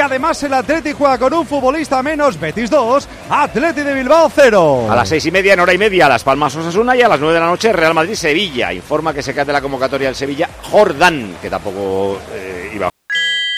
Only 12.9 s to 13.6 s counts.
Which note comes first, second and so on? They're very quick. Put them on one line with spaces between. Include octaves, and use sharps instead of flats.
G#6 B6 G7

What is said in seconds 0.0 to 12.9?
además el Atleti juega con un futbolista menos, Betis 2, Atleti de Bilbao 0. A las seis y media, en hora y media, Las Palmas Osasuna y a las nueve de la noche, Real Madrid-Sevilla. Informa que se cae de la convocatoria del Sevilla Jordán, que tampoco eh, iba a